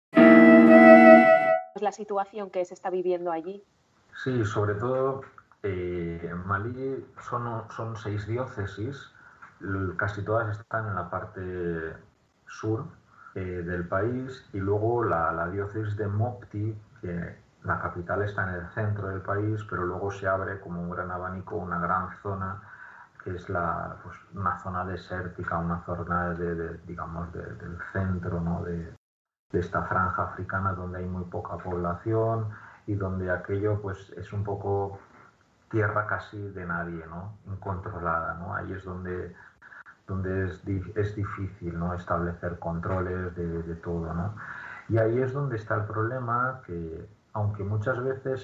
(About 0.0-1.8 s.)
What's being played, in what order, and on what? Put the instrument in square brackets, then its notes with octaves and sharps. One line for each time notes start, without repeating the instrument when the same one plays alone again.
[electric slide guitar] A#3 D#4 E4 [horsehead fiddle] E5
[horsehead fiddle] E5 F#5